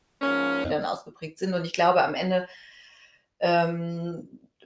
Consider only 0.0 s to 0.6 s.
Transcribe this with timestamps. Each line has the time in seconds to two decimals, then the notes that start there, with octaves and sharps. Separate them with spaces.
0.21 G#2 F3 A#3 C#4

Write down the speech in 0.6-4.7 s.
sie dann ausgeprägt sind. Und ich glaube, am Ende, ähm,